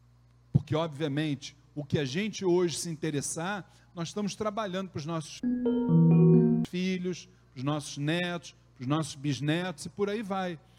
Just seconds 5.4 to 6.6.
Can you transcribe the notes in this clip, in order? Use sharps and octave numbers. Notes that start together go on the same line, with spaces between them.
B3
A#4
E3
F#4
A#3